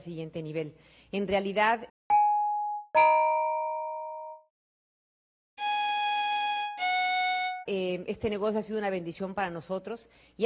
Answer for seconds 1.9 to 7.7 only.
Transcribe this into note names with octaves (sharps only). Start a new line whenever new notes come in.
G#5
D#5 A#5 B5 D7
G#5
F#5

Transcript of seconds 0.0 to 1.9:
siguiente nivel. En realidad,